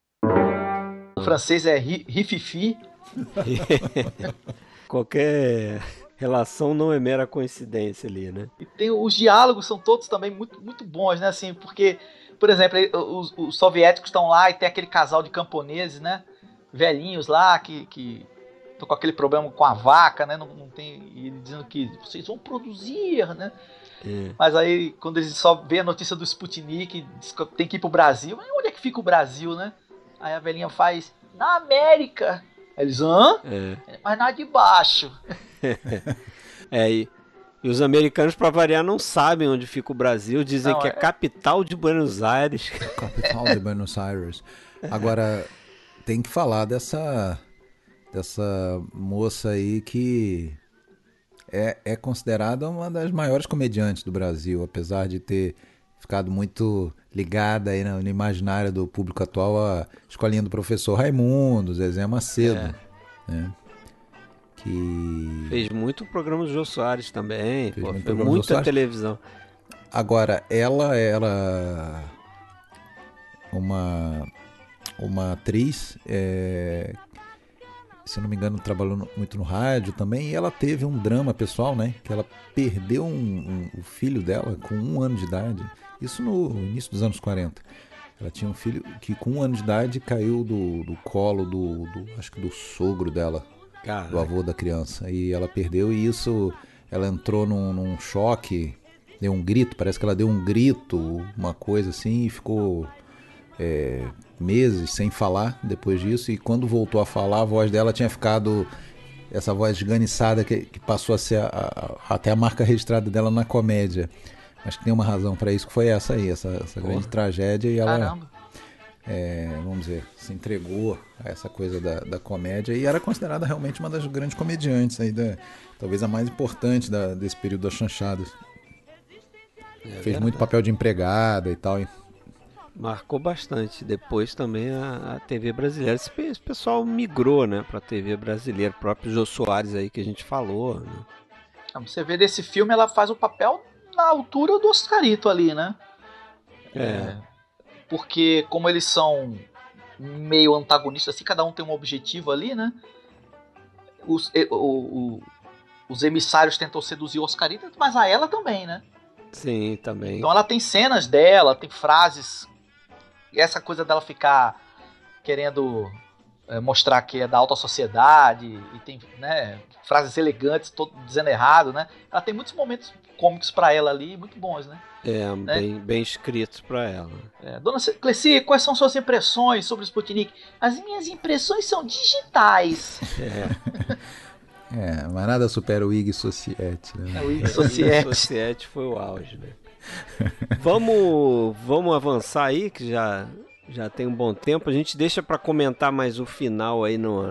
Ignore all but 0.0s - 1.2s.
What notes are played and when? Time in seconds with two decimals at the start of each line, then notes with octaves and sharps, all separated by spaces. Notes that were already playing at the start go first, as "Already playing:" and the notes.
0.23 A2
0.29 F#2
0.36 G3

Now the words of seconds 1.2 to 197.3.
o, francês é Rififi Qualquer relação não é mera coincidência ali, né? E tem os diálogos são todos também muito, muito bons, né? Assim, porque, por exemplo, os, os soviéticos estão lá e tem aquele casal de camponeses, né? Velhinhos lá que, que estão com aquele problema com a vaca, né? Não, não tem e ele dizendo que vocês vão produzir, né? É. Mas aí quando eles só vê a notícia do Sputnik, tem que ir pro Brasil. Onde é que fica o Brasil, né? Aí a velhinha faz na América. Eles, hã? É. Mas nada de baixo. é, e, e os americanos, para variar, não sabem onde fica o Brasil, dizem não, que é, é capital de Buenos Aires. Capital de Buenos Aires. Agora, tem que falar dessa, dessa moça aí que é, é considerada uma das maiores comediantes do Brasil, apesar de ter ficado muito ligada aí no, imaginário do público atual a escolinha do professor Raimundo, Zezé Macedo, é. né? Que fez muito programa do Jô Soares também, fez, pô, muito fez muita televisão. Agora ela era uma uma atriz é, se não me engano, trabalhou no, muito no rádio também, e ela teve um drama pessoal, né? Que ela perdeu um, um, o filho dela com um ano de idade. Isso no início dos anos 40. Ela tinha um filho que com um ano de idade caiu do, do colo do, do acho que do sogro dela, Caraca. do avô da criança. E ela perdeu e isso, ela entrou num, num choque, deu um grito, parece que ela deu um grito, uma coisa assim, e ficou é, meses sem falar depois disso. E quando voltou a falar, a voz dela tinha ficado essa voz esganiçada que, que passou a ser a, a, até a marca registrada dela na comédia. Acho que tem uma razão para isso que foi essa aí, essa, essa grande tragédia e ela, é, vamos dizer, se entregou a essa coisa da, da comédia e era considerada realmente uma das grandes comediantes aí, da, talvez a mais importante da, desse período das chanchadas. É Fez verdade. muito papel de empregada e tal. E... Marcou bastante. Depois também a, a TV brasileira. Esse, esse, pessoal migrou, né, para a TV brasileira. O próprio Jô Soares aí que a gente falou. Né? Você vê desse filme, ela faz o papel na altura do Oscarito ali, né? É. é. Porque como eles são meio antagonistas, assim, cada um tem um objetivo ali, né? Os, o, o, os emissários tentam seduzir o Oscarito, mas a ela também, né? Sim, também. Então ela tem cenas dela, tem frases. Essa coisa dela ficar querendo é, mostrar que é da alta sociedade e tem né, frases elegantes, todo dizendo errado, né? Ela tem muitos momentos cômicos para ela ali, muito bons, né? É, né? bem, bem escritos para ela. É, Dona Cleci, quais são suas impressões sobre o Sputnik? As minhas impressões são digitais. É. é mas nada supera o IG Society, né? É, o IG Society. Society foi o auge, né? vamos, vamos avançar aí, que já já tem um bom tempo. A gente deixa para comentar mais o final aí no,